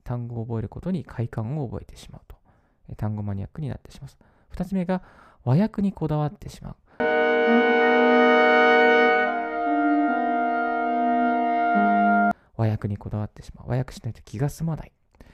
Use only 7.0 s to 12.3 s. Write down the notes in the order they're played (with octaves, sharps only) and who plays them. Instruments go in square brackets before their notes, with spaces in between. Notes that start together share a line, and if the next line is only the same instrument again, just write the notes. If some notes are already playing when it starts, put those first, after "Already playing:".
Already playing: [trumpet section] G#3 D#4 A#4 D#5 F#5 [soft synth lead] B3
[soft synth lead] A#3
B3
[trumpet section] D#4 A#4 F5
[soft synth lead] D4
B3
G#3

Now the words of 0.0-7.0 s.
単語を覚えることに快感を覚えてしまうと。単語マニアックになってしまう。2つ目が、和訳にこだわってしまう。